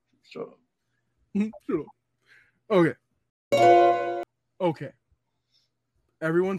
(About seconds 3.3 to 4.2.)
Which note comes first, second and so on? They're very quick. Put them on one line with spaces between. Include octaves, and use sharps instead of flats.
C#5 F4 B4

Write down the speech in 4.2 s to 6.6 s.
okay. Everyone